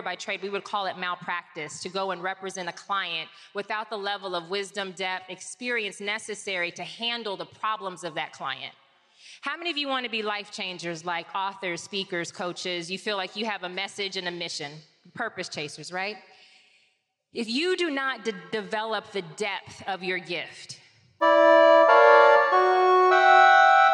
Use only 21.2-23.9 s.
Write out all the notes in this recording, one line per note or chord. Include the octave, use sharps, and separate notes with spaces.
E4 D5
A#4 C#5 D5 F5 A5
F#4 C#6
E5 F#5 G5 E6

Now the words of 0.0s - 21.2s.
by trade, we would call it malpractice to go and represent a client without the level of wisdom, depth, experience necessary to handle the problems of that client. How many of you want to be life changers like authors, speakers, coaches? You feel like you have a message and a mission, purpose chasers, right? If you do not de- develop the depth of your gift,